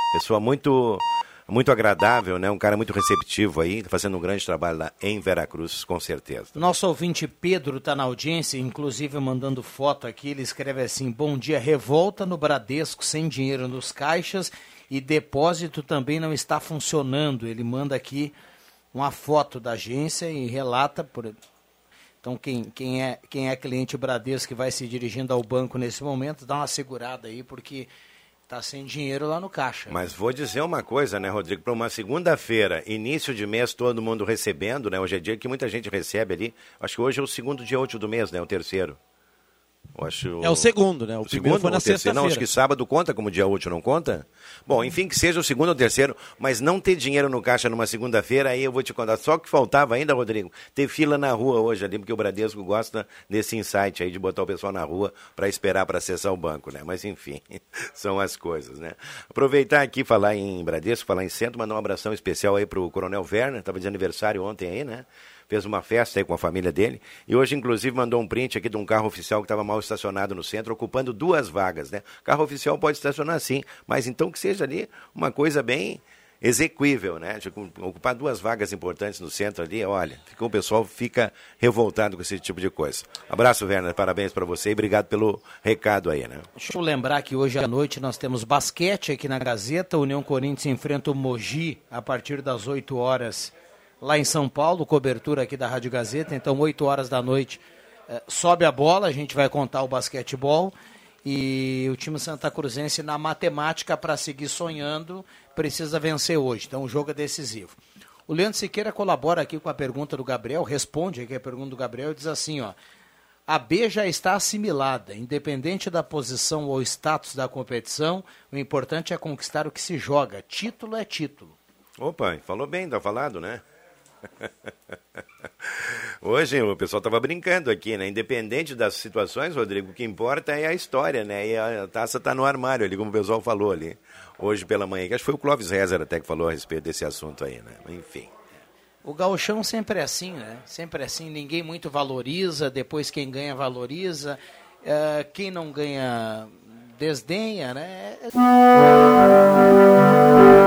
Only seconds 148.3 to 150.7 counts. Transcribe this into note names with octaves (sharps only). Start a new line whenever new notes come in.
B3
D3
G3
B3
D3
G3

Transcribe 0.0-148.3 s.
pessoa muito muito agradável, né? Um cara muito receptivo aí, fazendo um grande trabalho lá em Veracruz, com certeza. Nosso ouvinte Pedro está na audiência, inclusive mandando foto aqui. Ele escreve assim: Bom dia, revolta no Bradesco sem dinheiro nos caixas e depósito também não está funcionando. Ele manda aqui uma foto da agência e relata por. Então, quem, quem, é, quem é cliente Bradesco que vai se dirigindo ao banco nesse momento, dá uma segurada aí, porque Tá sem dinheiro lá no caixa. Mas vou dizer uma coisa, né, Rodrigo? Para uma segunda-feira, início de mês, todo mundo recebendo, né? Hoje é dia que muita gente recebe ali. Acho que hoje é o segundo dia útil do mês, né? O terceiro. Acho... É o segundo, né? O, o primeiro segundo, foi na sexta-feira. Não, acho que sábado conta como dia útil, não conta? Bom, enfim, que seja o segundo ou terceiro, mas não ter dinheiro no caixa numa segunda-feira, aí eu vou te contar. Só que faltava ainda, Rodrigo, ter fila na rua hoje ali, porque o Bradesco gosta desse insight aí de botar o pessoal na rua para esperar para acessar o banco, né? Mas enfim, são as coisas, né? Aproveitar aqui, falar em Bradesco, falar em centro, mandar um abração especial aí pro Coronel Werner, estava de aniversário ontem aí, né? Fez uma festa aí com a família dele. E hoje, inclusive, mandou um print aqui de um carro oficial que estava mal estacionado no centro, ocupando duas vagas, né? Carro oficial pode estacionar sim, mas então que seja ali uma coisa bem exequível, né? De ocupar duas vagas importantes no centro ali, olha, fica, o pessoal fica revoltado com esse tipo de coisa. Abraço, Werner, parabéns para você e obrigado pelo recado aí, né? Deixa eu lembrar que hoje à noite nós temos basquete aqui na Gazeta, União Corinthians enfrenta o Mogi a partir das 8 horas lá em São Paulo, cobertura aqui da Rádio Gazeta, então 8 horas da noite eh, sobe a bola, a gente vai contar o basquetebol e o time Santa Cruzense na matemática para seguir sonhando precisa vencer hoje. Então o jogo é decisivo. O Leandro Siqueira colabora aqui com a pergunta do Gabriel, responde aqui a pergunta do Gabriel e diz assim, ó: a B já está assimilada, independente da posição ou status da competição, o importante é conquistar o que se joga. Título é título. Opa, falou bem, tá falado, né? Hoje o pessoal estava brincando aqui, né? Independente das situações, Rodrigo, o que importa é a história, né? E a taça está no armário ali, como o pessoal falou ali, hoje pela manhã. Acho que foi o Clóvis Rezer até que falou a respeito desse assunto aí, né? Enfim. O gauchão sempre é assim, né? Sempre é assim, ninguém muito valoriza, depois quem ganha valoriza, uh, quem não ganha desdenha, né?